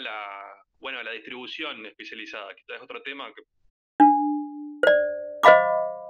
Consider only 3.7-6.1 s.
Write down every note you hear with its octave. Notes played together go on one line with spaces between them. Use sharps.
D4
C5 D5
C5 D#5 F5 B5 D6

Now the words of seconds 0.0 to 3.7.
la, bueno, la distribución especializada, que es otro tema que